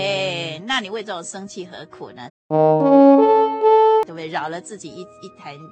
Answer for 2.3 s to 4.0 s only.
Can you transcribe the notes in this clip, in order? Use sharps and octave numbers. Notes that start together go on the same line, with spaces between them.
D#3
C#4
A4
A4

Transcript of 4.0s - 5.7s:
对不对？扰了自己一一潭